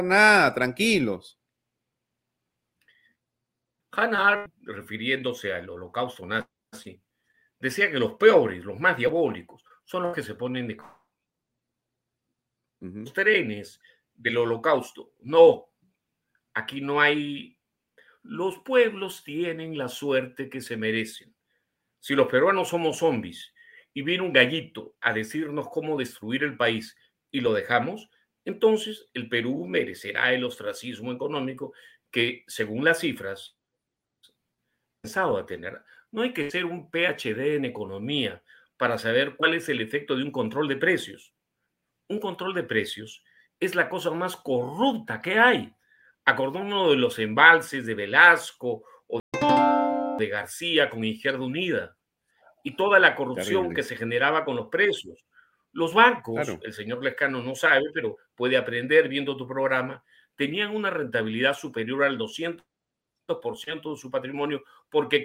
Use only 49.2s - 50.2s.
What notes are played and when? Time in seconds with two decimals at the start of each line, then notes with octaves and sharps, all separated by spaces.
49.34 C5
49.41 D4
49.49 C4
49.57 F5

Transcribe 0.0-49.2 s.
nada, tranquilos. Hannah, refiriéndose al holocausto nazi, decía que los peores, los más diabólicos, son los que se ponen de los trenes del holocausto. No, aquí no hay... Los pueblos tienen la suerte que se merecen. Si los peruanos somos zombies y viene un gallito a decirnos cómo destruir el país y lo dejamos, entonces el Perú merecerá el ostracismo económico que, según las cifras, pensado a tener. No hay que ser un PhD en economía para saber cuál es el efecto de un control de precios. Un control de precios es la cosa más corrupta que hay. Acordémonos de los embalses de Velasco o